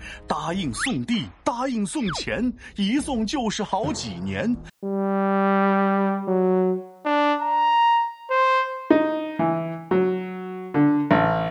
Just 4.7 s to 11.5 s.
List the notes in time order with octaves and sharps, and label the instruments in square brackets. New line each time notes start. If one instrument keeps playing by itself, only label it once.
[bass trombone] G3
F#3
[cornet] D4
A#5
C5
[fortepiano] D#4
E3
F#3
D3
A1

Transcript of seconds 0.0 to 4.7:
答应送地，答应送钱，一送就是好几年。